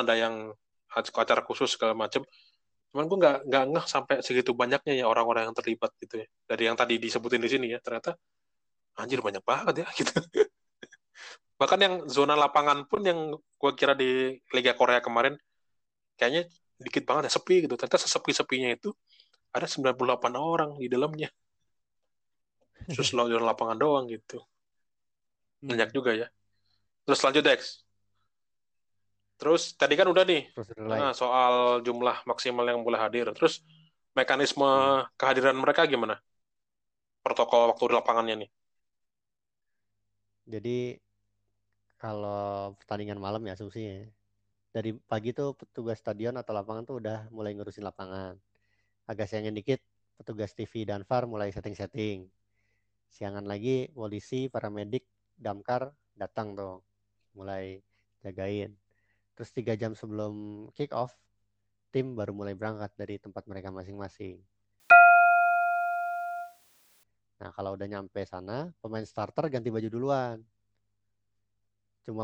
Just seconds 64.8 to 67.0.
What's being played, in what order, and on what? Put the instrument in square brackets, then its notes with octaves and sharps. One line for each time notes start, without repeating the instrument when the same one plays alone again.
[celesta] F5 F6 D#7